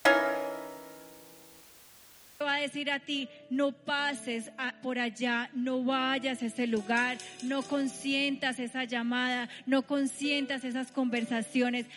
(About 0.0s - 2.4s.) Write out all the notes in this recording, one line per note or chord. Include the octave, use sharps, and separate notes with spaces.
E3 C#4 D#4 A#4